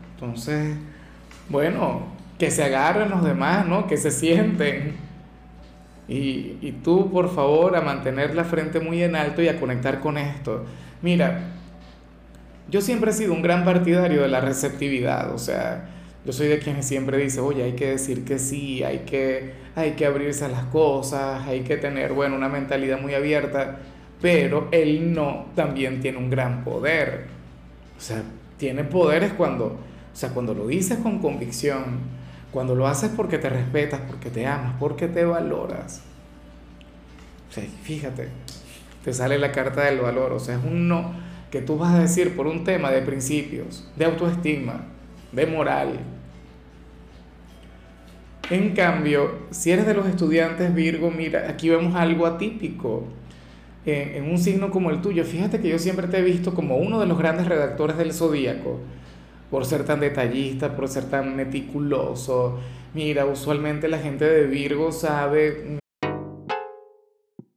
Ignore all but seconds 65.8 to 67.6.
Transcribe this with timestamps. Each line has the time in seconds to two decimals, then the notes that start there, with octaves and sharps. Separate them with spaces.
66.03 G1 D3 D#4 F#4 B4 A#5
66.50 G#4 A4 C5 F#5 G#5 A5